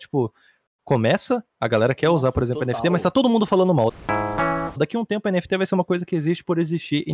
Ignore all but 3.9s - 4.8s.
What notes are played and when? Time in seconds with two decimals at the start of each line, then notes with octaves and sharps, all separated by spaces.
4.09 G#2 E4
4.38 E3 C#4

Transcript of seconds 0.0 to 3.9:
Tipo, começa, a galera quer usar, Nossa, por exemplo, total. NFT, mas tá todo mundo falando mal.